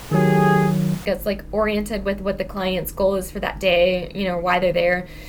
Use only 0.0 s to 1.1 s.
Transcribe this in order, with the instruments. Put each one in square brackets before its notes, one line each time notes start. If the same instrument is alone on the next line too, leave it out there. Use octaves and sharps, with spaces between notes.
[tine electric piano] D#3 F#3 [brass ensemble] A3 G4 G#4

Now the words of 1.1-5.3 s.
gets like oriented with what the client's goal is for that day you know why they're there